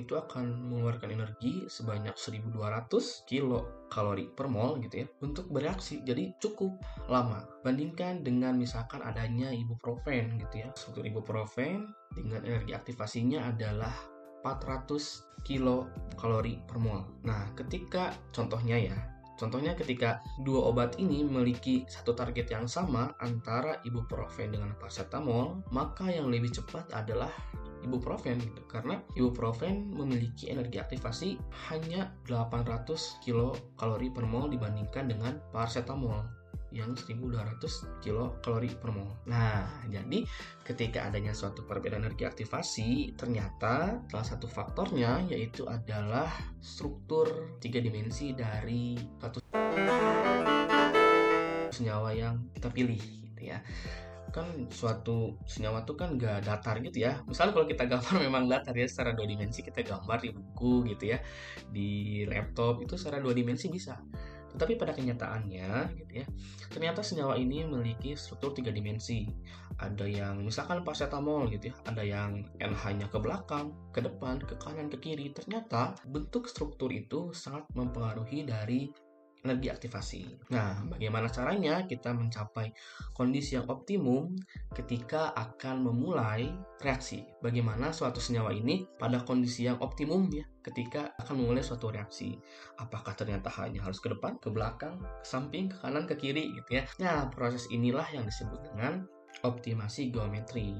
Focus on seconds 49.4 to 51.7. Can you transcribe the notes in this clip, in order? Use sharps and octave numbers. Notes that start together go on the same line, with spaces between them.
G2 A3
E3
G3
E3 B3
A3
G2
A3
E2 G3 B3
E3
A3 D4
E3
A3 D4
E2
G2 E4 A4
E3
E3
G2